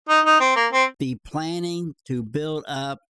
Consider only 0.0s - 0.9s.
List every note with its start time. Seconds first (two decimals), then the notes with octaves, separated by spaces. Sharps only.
0.09 D#4
0.25 D#4
0.40 C4
0.56 A#3
0.72 C4